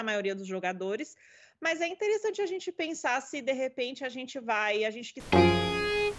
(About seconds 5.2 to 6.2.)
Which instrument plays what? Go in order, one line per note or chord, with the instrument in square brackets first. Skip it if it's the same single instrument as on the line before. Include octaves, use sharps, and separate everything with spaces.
[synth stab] F#2 F3 D7 [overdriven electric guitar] G#4